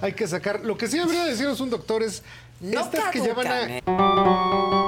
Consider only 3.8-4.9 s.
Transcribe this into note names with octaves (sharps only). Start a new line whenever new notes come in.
F#3
G3 D6
G3
F#3 C#6
G3
G3